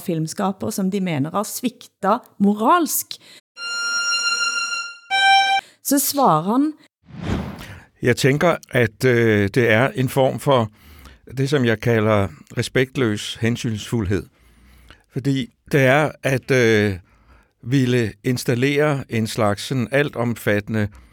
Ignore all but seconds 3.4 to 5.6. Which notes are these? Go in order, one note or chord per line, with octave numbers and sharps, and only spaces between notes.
F6
G5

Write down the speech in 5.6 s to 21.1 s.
så svarer han... Jeg tænker, at øh, det er en form for det, som jeg kalder respektløs hensynsfuldhed. Fordi det er at øh, ville installere en slags sådan altomfattende